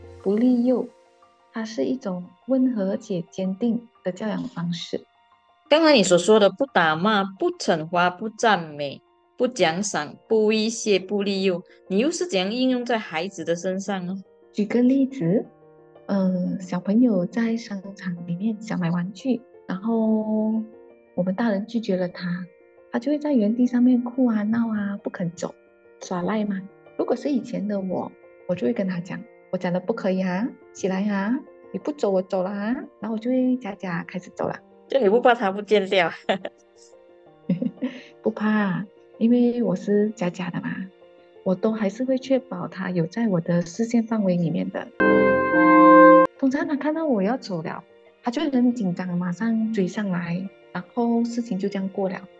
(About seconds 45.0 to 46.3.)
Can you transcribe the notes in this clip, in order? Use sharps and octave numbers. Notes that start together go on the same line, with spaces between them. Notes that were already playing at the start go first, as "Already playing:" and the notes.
Already playing: F2 C3 G3 D#4 C5
F3 D#4 C5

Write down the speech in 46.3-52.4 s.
通常他看到我要走了，他就很紧张，马上追上来，然后事情就这样过了。